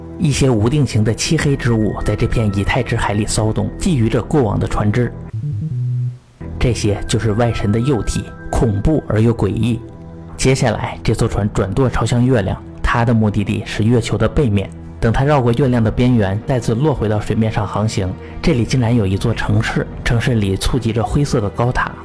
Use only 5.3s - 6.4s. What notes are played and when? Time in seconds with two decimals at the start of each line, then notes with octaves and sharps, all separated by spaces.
5.33 A2
5.43 D3
5.52 G#2
5.61 D#3
5.71 B2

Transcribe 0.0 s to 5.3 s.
一些无定型的漆黑之物在这片以太之海里骚动，觊觎着过往的船只。